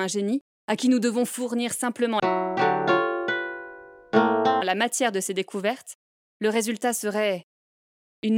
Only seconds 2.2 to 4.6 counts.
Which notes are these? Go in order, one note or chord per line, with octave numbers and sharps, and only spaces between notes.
F#3 E4
D3 F#3 G4
F4 C#5
B4
A2 A3 A#3
C4